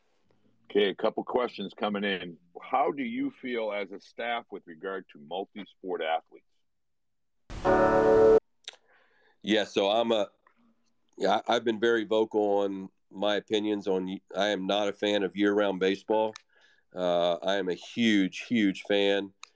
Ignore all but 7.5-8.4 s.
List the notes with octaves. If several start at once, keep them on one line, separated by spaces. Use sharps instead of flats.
A2 D3 F#3